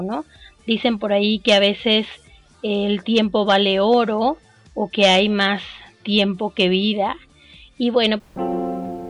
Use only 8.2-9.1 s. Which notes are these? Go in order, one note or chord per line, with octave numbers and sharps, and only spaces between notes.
F#3 C4 F4 A4